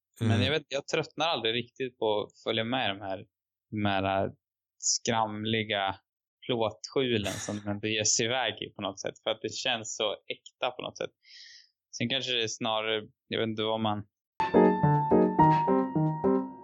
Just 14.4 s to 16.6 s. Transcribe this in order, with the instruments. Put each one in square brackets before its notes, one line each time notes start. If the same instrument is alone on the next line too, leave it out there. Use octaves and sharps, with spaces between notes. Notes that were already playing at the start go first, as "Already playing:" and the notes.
Already playing: [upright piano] A5
[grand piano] F#3 A#3 D#4 G#4
D3
F#3 A#3 D#4 G#4
[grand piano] D#3 [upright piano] A#5
[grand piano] G3 C4
D#3
G3 C4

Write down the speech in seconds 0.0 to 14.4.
Men jag vet, jag tröttnar aldrig riktigt på att följa med de här, de här äh, skramliga plåtskjulen som de ändå ger sig iväg i på något sätt. För att det känns så äkta på något sätt. Sen kanske det är snarare, jag vet inte vad man